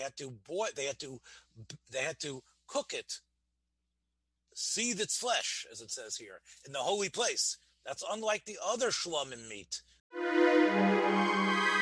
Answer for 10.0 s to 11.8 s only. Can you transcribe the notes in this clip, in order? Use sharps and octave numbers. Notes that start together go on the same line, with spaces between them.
D#4 F4 B4
G3 G#4
C6 C#6 G6
B5 C6 D#6 G6 G#6 B6